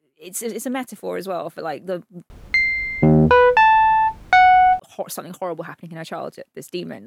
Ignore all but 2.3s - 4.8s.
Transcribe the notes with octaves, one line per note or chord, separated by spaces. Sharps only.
C7
D#2
B4
A5
F#5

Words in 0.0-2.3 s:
it's it's a metaphor as well for like the